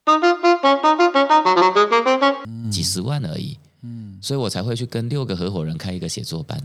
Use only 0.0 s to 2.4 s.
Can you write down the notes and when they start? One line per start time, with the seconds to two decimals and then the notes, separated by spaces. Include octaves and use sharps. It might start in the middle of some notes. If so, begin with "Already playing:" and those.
0.08 D#4
0.23 F4
0.44 F4
0.65 C#4
0.85 D#4
1.00 F4
1.15 C#4
1.31 D#4
1.46 F#3
1.56 F3
1.61 F#3
1.76 G#3
1.92 A#3
2.07 C4
2.22 C#4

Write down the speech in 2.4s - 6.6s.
几十万而已。嗯，所以我才会去跟六个合伙人开一个写作班。